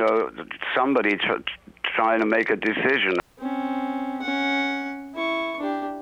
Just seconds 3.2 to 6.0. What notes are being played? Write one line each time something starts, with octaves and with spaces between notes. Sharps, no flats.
C4 C#4
C#4 F#5
E4 C#6
D4 G4